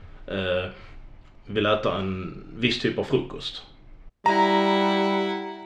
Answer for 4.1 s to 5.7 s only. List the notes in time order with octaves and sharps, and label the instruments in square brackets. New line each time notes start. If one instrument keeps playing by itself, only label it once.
[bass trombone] G3 [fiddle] E4 F#5 [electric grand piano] A#5